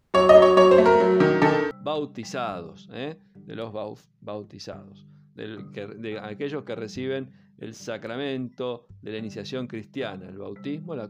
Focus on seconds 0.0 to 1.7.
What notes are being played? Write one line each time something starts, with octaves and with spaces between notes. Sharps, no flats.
F#3 C#5
D#5
F#3
C#5
F#3 C#5
C5
A3
A#4
F#3
D#3
D#3 A4